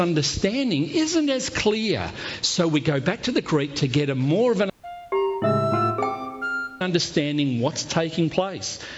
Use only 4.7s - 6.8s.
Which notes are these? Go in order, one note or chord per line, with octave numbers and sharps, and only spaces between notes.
F5
G4 A#5
A2 C#3 G#3 E4 E5 E6
A2 F4 F#5
C4 G#4 G5 D6
F6